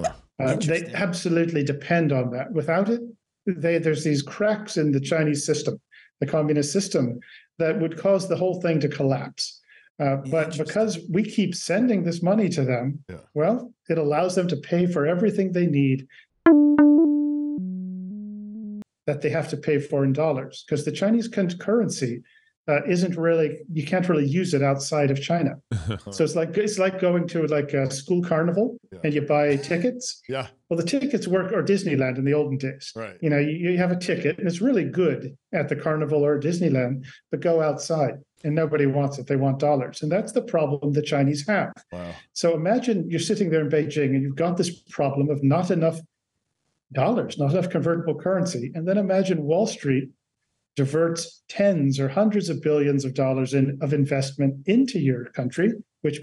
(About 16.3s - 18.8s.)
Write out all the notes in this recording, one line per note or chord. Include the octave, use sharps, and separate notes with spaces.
E4
D4
D4
E4
D4
F#3
G#3
A3
G#3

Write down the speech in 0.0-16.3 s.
Uh, they absolutely depend on that. Without it, they, there's these cracks in the Chinese system, the communist system, that would cause the whole thing to collapse. Uh, but because we keep sending this money to them, yeah. well, it allows them to pay for everything they need